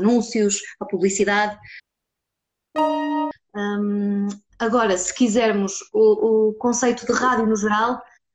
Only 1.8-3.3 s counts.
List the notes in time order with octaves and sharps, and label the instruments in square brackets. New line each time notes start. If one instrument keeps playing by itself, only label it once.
[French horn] D4 [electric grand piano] D#5 A#5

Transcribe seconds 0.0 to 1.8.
anúncios, a publicidade.